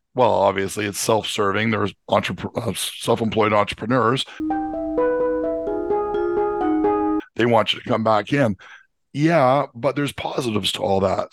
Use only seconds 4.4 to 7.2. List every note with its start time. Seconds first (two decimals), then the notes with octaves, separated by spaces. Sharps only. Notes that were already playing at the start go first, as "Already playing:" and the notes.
Already playing: D#4
4.50 G5
4.74 E5
4.98 B4
5.20 B4
5.44 E5
5.67 F4 G#4
5.90 G#4
6.14 F4 G#4
6.37 G#4
6.61 D#4 F#5
6.84 G#4